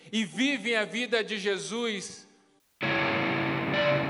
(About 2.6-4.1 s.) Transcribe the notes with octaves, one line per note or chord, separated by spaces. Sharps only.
C#3 G3 A#3 E4 C#5
D5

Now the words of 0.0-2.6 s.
e vivem a vida de Jesus,